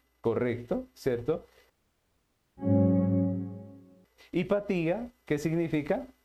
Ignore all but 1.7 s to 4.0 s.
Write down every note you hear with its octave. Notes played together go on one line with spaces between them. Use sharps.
G#2 F#3 C#4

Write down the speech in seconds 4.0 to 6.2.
Y patía, ¿qué significa?